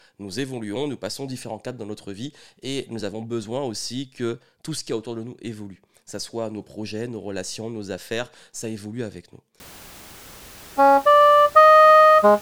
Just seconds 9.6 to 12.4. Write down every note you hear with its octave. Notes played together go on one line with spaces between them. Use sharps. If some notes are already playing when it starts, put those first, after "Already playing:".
C#4
D5
D#5
G#3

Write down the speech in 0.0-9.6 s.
Nous évoluons, nous passons différents cadres dans notre vie, et nous avons besoin aussi que tout ce qui est autour de nous évolue. Ça soit nos projets, nos relations, nos affaires, ça évolue avec nous.